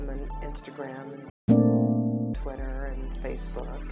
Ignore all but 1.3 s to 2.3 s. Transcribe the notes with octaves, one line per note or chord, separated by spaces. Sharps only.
A#2 A3 A#3 C4 D4 D5